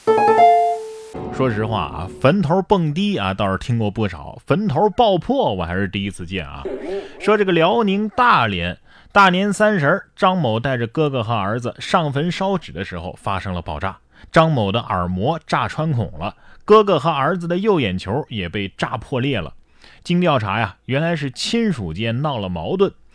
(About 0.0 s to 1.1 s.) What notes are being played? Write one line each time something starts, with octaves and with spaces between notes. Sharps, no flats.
A4
G#5
A4
F5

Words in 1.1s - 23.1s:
说实话啊，坟头蹦迪啊倒是听过不少，坟头爆破我还是第一次见啊。说这个辽宁大连。大年三十张某带着哥哥和儿子上坟烧纸的时候，发生了爆炸。张某的耳膜炸穿孔了，哥哥和儿子的右眼球也被炸破裂了。经调查呀，原来是亲属间闹了矛盾。